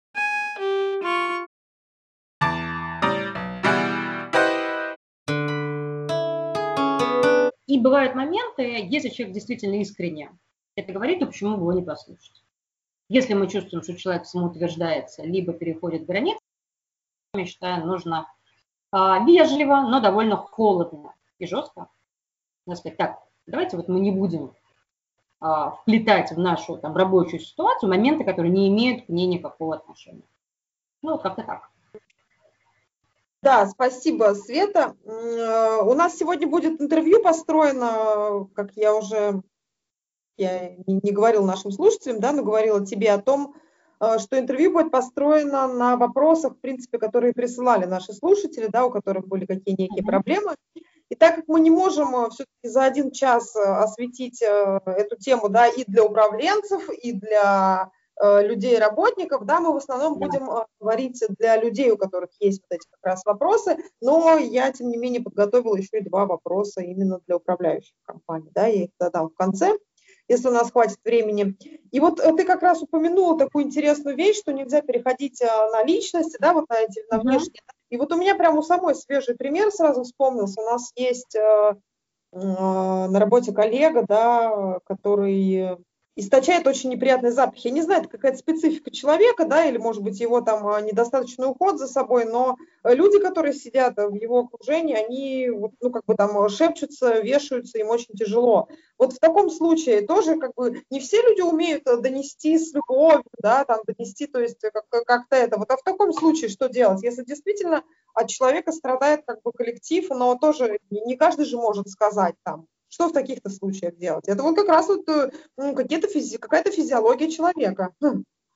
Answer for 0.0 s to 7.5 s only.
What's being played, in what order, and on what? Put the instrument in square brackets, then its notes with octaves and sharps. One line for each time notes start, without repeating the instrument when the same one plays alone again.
[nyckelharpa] G#5
G4
F4 C#6
[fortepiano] E2 A5 D6
A2 G3 D5 A#5 D#6
B1
B2 E3 G3 E4 F#4 G#4
E4 G4 B4 C5 D#5 F#5
[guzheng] D3
B5
E4
G#4
C#4
B3
D4